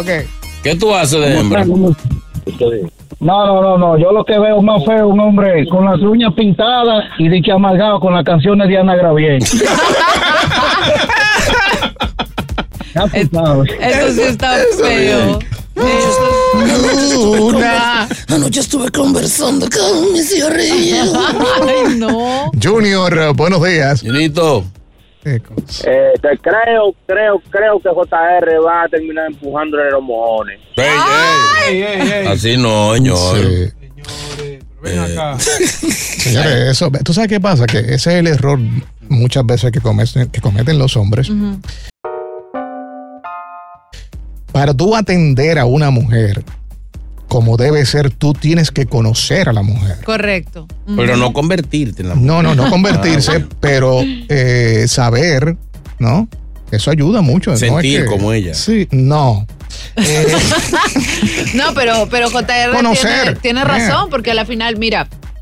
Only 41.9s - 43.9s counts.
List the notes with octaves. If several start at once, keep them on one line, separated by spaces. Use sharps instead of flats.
F#4 A4 A#4 D#5
C4 D5 F#5
F5 A5 C6 D#6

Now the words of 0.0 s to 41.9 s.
Ok. ¿Qué tú haces de hembra? No, no, no, no. Yo lo que veo más feo es un hombre con las uñas pintadas y de que amargado con las canciones de Ana Gravier. Sabes. Eso sí está feo. Una. Anoche estuve conversando con mi cigarrillo. Ay, no. Junior, buenos días. Junito. Eh, te creo, creo, creo que JR va a terminar empujándole los mojones. Ey, ey. Así no, señor. Sí. Ven acá. Señores, eso, tú sabes qué pasa, que ese es el error muchas veces que cometen, que cometen los hombres.